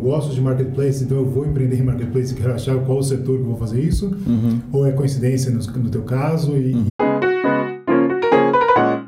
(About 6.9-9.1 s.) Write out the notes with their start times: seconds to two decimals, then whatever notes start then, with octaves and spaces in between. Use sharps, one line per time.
6.99 C#3 G#3 B3 G#4
7.22 F#4
7.44 C#3 G#3 B3
7.87 C#3 F3 A#3 C#4 F4
8.09 F#4
8.22 A#4
8.31 C#3 F3 A#3 C#4 G#4
8.53 B4
8.61 A#4
8.68 B4
8.76 A#2 G#3 C#4 F#5